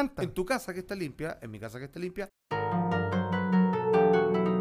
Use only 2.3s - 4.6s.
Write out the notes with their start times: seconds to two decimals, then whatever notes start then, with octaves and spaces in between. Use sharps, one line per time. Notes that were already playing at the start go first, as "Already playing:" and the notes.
2.51 G#1 A#4
2.71 F3
2.91 G2 A#4
3.11 F#3 C5
3.32 F#3 B4
3.52 F#3 A#4
3.73 B2 A4
3.93 E1 G4
4.13 F#3 F#4
4.34 F#3 E4
4.46 D#4